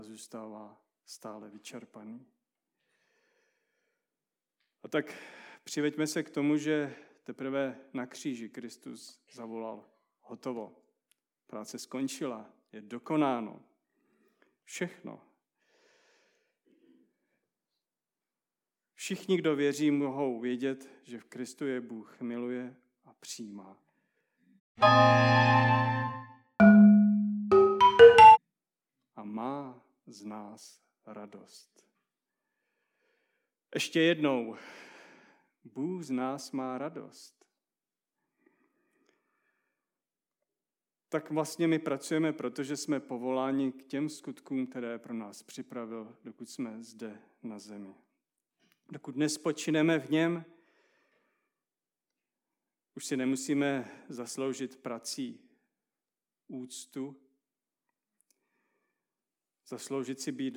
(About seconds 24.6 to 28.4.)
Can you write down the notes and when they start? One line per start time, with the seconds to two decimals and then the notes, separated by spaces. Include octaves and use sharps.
24.82 A#2 C4 D#5 G#5 A5 C6 D#6
26.60 G#3
27.52 G4
27.81 B5
27.99 A#4
28.18 A5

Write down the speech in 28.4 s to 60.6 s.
A má z nás radost. Ještě jednou, Bůh z nás má radost. tak vlastně my pracujeme, protože jsme povoláni k těm skutkům, které pro nás připravil, dokud jsme zde na zemi. Dokud nespočineme v něm, už si nemusíme zasloužit prací úctu, zasloužit si být